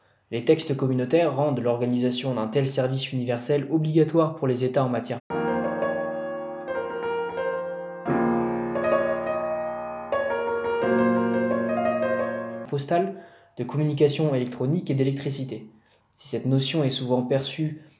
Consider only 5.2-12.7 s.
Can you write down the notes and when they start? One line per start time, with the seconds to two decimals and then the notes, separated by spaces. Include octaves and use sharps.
5.30 F2 D#3 A#3 A#4
5.48 C5
5.64 C#5
5.82 C#5
6.68 C5
6.75 A#4
6.90 A#4
7.03 A#4
7.29 A#4
7.37 C5
8.05 D#2 C#3 F3 A#3
8.75 C#5
8.84 D#5
8.92 C#5
9.26 D#5
10.12 C#5
10.30 A#4
10.47 A#4
10.64 A#4
10.82 A#2 F#3 A#3 C5
10.99 C5
11.16 A#4
11.34 C5
11.51 C#5
11.69 D#5
11.77 F5
11.85 D#5
12.02 C5
12.19 C#5